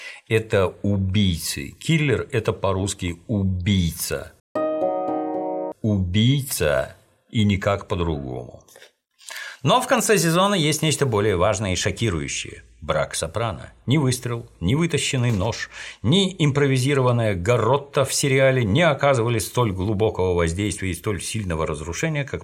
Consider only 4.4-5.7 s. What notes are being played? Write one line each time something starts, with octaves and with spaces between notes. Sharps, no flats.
D#3 D#5
F#3
D#3
F#3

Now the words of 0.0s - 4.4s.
Это убийцы. Киллер– это по-русски убийца.